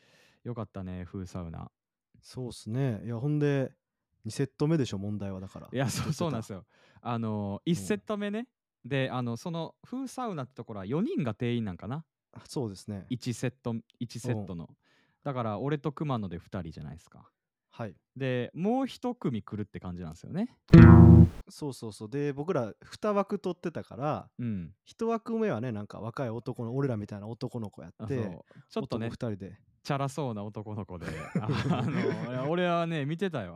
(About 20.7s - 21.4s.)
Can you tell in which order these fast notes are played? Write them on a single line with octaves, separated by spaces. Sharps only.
E3 A#2 F2